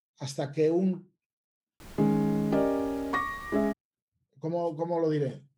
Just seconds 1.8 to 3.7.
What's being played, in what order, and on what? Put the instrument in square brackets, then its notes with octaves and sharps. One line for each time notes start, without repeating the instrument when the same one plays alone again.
[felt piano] D#3 G#3 C#4
C#4 G4 A#4 D5 D#5
C#6 D6 A#6
G#3 C#4 G#4 E5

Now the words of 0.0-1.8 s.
hasta que un...